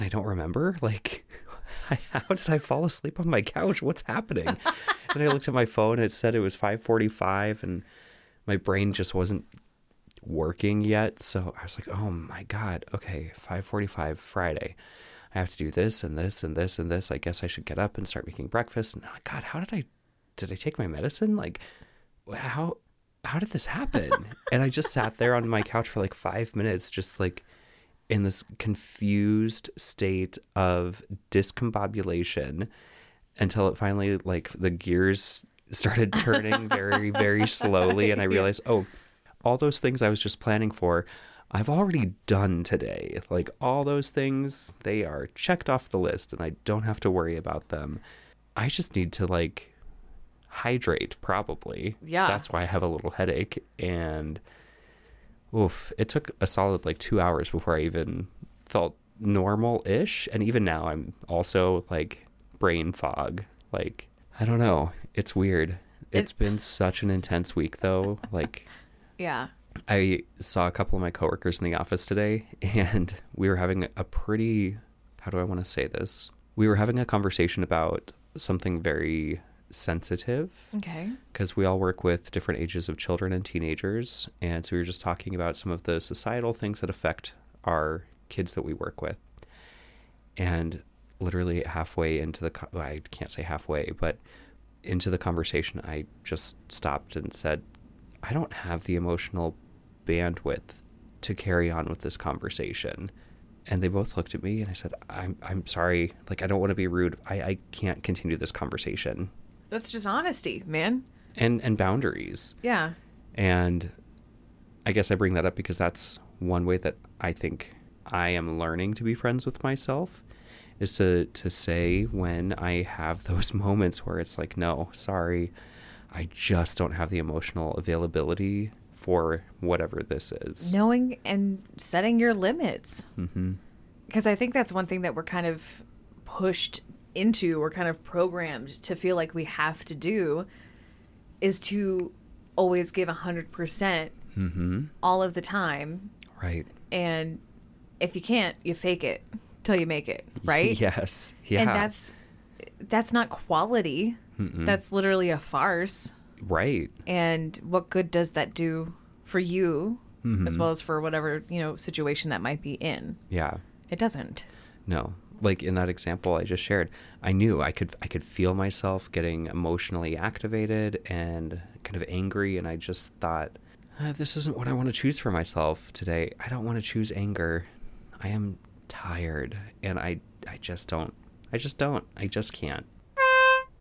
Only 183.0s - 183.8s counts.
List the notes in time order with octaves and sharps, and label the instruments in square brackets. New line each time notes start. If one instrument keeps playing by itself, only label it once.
[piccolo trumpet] C5